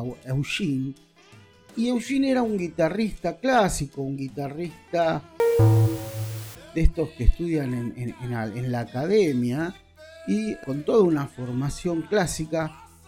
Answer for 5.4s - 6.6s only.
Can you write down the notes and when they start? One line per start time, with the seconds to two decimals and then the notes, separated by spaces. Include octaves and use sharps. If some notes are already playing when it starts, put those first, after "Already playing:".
Already playing: A#4
5.59 A2